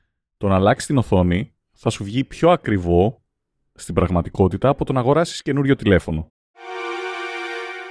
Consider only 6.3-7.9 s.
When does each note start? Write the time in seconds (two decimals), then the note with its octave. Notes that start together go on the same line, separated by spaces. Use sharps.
6.54 F4 F#4 A#4 F#5 G5 D6